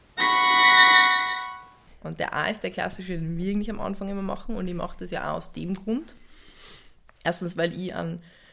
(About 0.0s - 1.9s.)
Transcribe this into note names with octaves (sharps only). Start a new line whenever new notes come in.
F#5 B5 C#6 A#6 B6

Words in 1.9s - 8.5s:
Und der A ist der klassische, den wir eigentlich am Anfang immer machen. Und ich mache das ja auch aus dem Grund. Erstens, weil ich einen